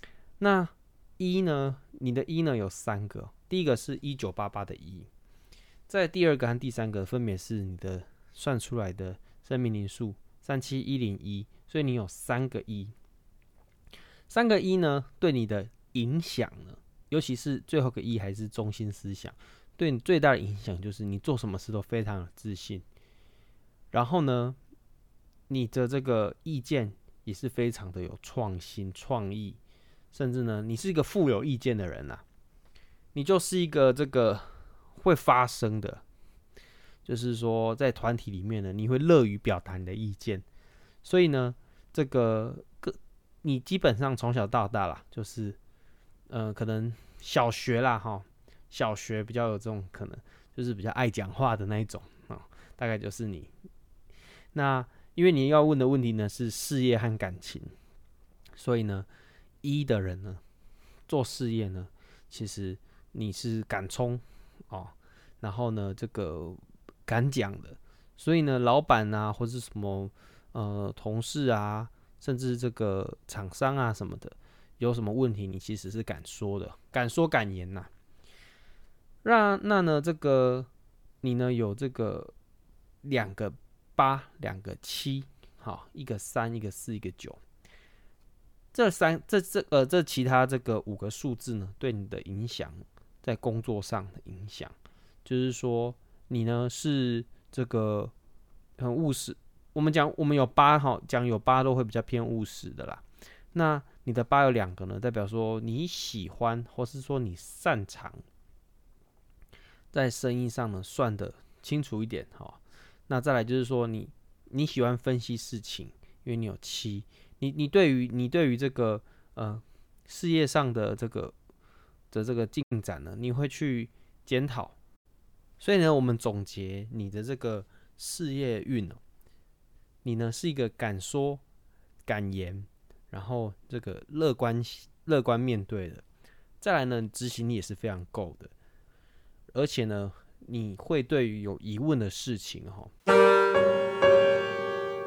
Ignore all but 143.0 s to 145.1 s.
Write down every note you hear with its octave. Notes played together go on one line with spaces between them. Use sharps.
G3 A#4
G3 C#5
G4 C#5